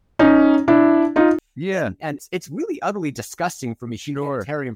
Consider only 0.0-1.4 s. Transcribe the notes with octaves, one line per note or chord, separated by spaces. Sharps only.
C#4 D#4
D4 E4
D#4 F4